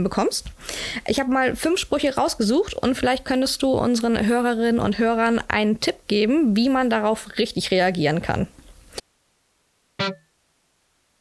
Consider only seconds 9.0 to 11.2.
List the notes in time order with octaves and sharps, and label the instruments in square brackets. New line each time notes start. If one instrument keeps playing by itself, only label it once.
[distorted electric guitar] G3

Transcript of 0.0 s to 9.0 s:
bekommst. Ich habe mal fünf Sprüche rausgesucht und vielleicht könntest du unseren Hörerinnen und Hörern einen Tipp geben, wie man darauf richtig reagieren kann.